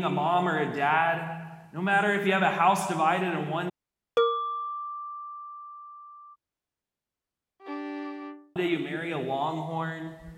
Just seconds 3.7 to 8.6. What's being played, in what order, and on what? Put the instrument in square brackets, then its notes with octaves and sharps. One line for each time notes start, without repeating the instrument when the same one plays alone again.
[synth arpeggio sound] A#4 [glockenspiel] D6
[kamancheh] D4 G4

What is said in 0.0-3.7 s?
a mom or a dad, no matter if you have a house divided and one